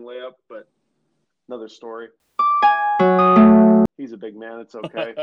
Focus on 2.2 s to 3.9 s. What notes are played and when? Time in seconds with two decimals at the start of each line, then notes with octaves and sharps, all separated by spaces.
2.39 D6
2.62 G#5
2.99 F#3
3.18 D#6
3.36 A3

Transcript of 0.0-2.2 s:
layup. But another story.